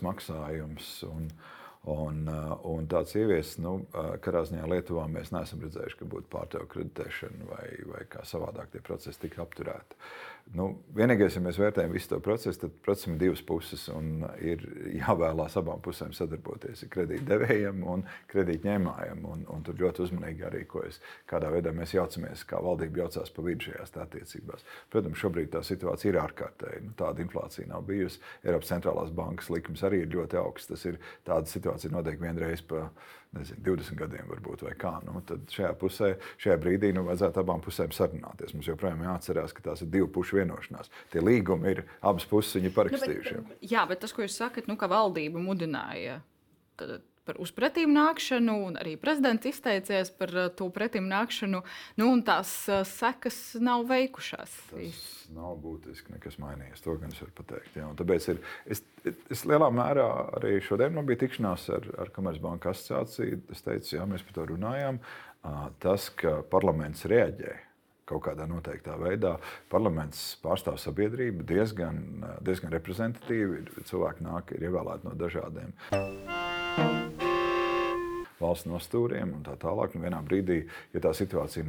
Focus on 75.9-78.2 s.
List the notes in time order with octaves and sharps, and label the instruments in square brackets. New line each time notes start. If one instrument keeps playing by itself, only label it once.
[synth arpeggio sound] G2 D5 E7
[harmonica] F3 F4
[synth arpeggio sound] D#3 E3 A#3
[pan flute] F4 [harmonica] G4 C5 C#5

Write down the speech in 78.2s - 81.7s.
valsts nostūriem un tā tālāk. Un vienā brīdī, ja tā situācija